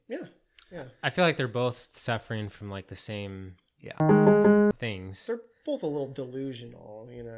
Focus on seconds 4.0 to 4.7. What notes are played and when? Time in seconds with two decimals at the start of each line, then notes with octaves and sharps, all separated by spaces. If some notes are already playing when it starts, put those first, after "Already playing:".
Already playing: D#3
4.09 G#3
4.27 G#3
4.44 G#3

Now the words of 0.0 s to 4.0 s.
yeah yeah I feel like they're both suffering from like the same Yeah.